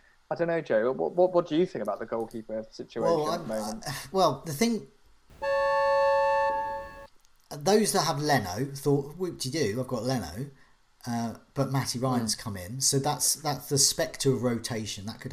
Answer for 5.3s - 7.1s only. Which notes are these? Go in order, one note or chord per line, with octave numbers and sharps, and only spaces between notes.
C#5 A5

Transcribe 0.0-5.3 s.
I don't know, Joe. What, what, what do you think about the goalkeeper situation Well, at the I'm- moment? uh, well, the thing,